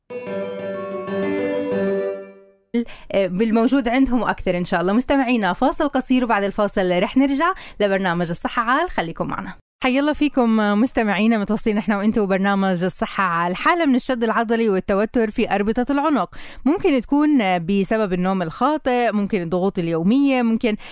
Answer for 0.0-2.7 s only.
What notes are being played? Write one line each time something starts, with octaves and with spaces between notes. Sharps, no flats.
B3
G3
G3
G3
F#4
F#4
G3
D4
B3
B3
G3
G4